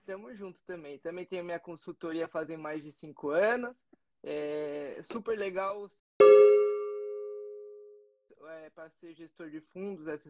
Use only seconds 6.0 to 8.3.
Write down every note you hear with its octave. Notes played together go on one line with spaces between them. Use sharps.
G#4 C5 D6